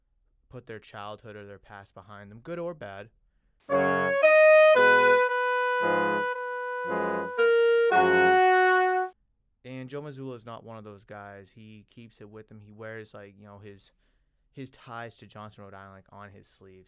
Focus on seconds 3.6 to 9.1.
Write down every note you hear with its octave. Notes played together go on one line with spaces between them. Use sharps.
F#2 C#3 F#3 C#5
D#5
B2 G#3 B4
B4
G#2 F3 G#3
B4
F#2 F3 G#3
A#4
F#2 F3 G#3 F#4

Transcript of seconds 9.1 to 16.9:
And Joe Mazzulla is not one of those guys. He keeps it with him. He wears like you know his his ties to Johnston, Rhode Island, like on his sleeve.